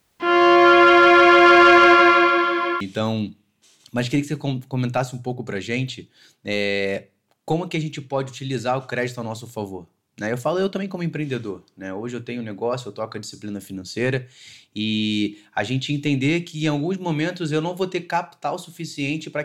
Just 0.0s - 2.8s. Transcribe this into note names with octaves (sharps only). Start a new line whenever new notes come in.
F4 C#5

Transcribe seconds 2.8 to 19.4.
Então, mas queria que você comentasse um pouco para a gente é, como que a gente pode utilizar o crédito ao nosso favor. Né? Eu falo eu também como empreendedor. Né? Hoje eu tenho um negócio, eu toco a disciplina financeira e a gente entender que em alguns momentos eu não vou ter capital suficiente para